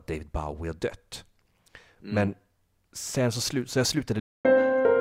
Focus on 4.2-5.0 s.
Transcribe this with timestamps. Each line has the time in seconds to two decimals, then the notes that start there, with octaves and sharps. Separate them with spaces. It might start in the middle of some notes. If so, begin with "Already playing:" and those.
4.45 C4 C5
4.85 A#4